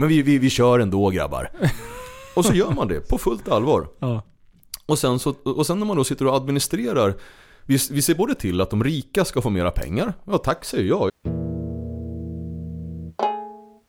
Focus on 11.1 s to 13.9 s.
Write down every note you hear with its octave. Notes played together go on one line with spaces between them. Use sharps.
E2 A#2 E3
A3 G#4